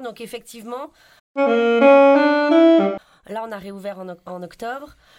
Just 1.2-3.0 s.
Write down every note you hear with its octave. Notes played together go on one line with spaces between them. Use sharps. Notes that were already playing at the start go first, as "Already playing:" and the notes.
C#4
A#3
C#4
D4
E4
G3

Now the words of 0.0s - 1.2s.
Donc effectivement,